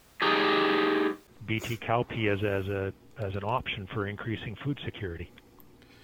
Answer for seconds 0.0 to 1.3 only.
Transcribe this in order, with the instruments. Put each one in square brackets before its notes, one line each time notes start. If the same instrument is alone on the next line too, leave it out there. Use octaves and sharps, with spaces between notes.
[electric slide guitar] D#4 G4 G#4